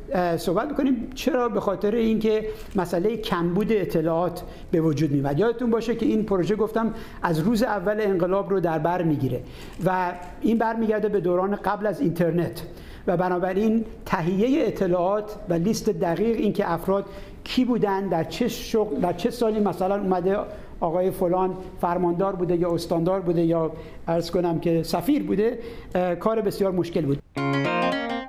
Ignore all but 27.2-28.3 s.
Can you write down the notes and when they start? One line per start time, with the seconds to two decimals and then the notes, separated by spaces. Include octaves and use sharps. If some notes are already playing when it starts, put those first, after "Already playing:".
27.37 C#3 F4
27.53 C#4
27.65 F3 A#3 D#4 F4 C5
27.82 C4
27.92 A#3 C#4
28.09 C4